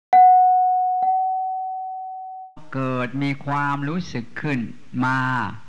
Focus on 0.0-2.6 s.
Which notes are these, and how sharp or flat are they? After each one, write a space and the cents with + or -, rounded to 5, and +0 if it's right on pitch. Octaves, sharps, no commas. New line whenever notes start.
F#5 -10
F#5 +30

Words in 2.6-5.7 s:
เกิดมีความรู้สึกขึ้นมา